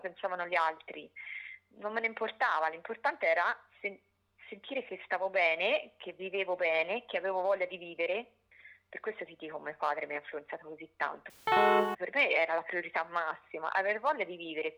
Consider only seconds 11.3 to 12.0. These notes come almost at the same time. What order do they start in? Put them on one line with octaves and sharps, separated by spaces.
A4 F#4 G#3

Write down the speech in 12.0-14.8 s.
Per me era la priorità massima, avere voglia di vivere.